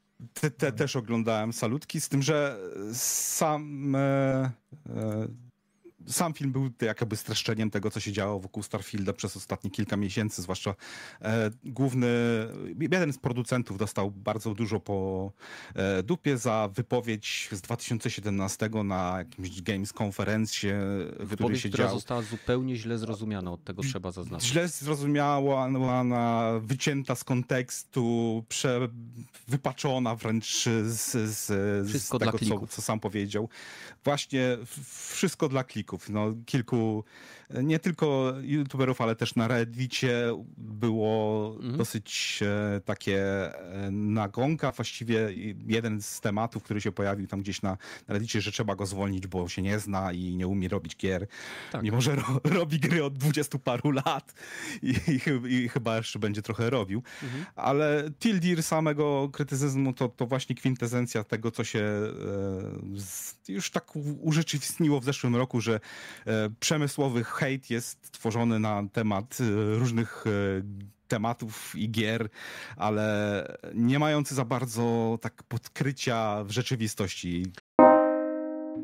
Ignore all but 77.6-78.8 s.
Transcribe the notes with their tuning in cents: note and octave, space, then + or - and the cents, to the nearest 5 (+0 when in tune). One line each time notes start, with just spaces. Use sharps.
C4 +0 D#4 +0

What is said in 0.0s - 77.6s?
te, te, też oglądałem salutki, z tym, że sam e, sam film był jakby streszczeniem tego, co się działo wokół Starfielda przez ostatnie kilka miesięcy, zwłaszcza e, główny, jeden z producentów dostał bardzo dużo po e, dupie za wypowiedź z 2017 na jakimś Games konferencji, Wypowiedź, się która dział. została zupełnie źle zrozumiana, od tego trzeba zaznaczyć. Źle zrozumiana, wycięta z kontekstu, prze, wypaczona wręcz z, z, z tego, co, co sam powiedział. Właśnie wszystko dla kliku użytkowników. No, kilku, nie tylko youtuberów, ale też na Reddicie było mhm. dosyć e, takie e, nagonka. Właściwie jeden z tematów, który się pojawił tam gdzieś na, na Reddicie, że trzeba go zwolnić, bo się nie zna i nie umie robić gier. Tak. Mimo, że ro, robi gry od dwudziestu paru lat i, i, i, chyba jeszcze będzie trochę robił. Mhm. Ale Tildir samego krytycyzmu to, to właśnie kwintesencja tego, co się e, z, już tak urzeczywistniło w zeszłym roku, że E, przemysłowy hejt jest tworzony na temat e, różnych e, tematów i gier, ale nie mający za bardzo tak podkrycia w rzeczywistości.